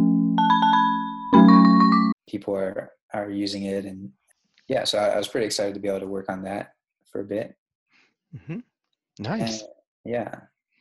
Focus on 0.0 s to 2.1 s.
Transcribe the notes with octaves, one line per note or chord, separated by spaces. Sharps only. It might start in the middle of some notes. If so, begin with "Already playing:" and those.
Already playing: F3 A3 C#4
A5
B5
A5
B5
F#3 A3 C#4 B5
C#6
C#6
C#6
D6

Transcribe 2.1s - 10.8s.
People are are using it, and yeah, so I, I was pretty excited to be able to work on that for a bit. Mm-hmm. Nice. And, yeah,